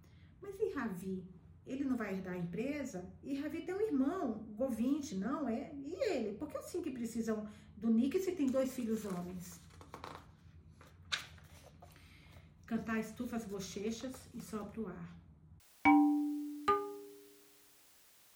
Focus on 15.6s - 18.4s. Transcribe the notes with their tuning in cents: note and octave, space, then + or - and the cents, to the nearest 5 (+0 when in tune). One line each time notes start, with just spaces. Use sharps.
D4 +5 G5 +0 A#5 +35
G#4 -45 G#5 +5 D#6 -40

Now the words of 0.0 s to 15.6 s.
Mas e Ravi? Ele não vai herdar a empresa? E Ravi tem um irmão, Govinte, não é? E ele? Por que assim que precisam do Nick se tem dois filhos homens? Cantar estufa as bochechas e sopra o ar.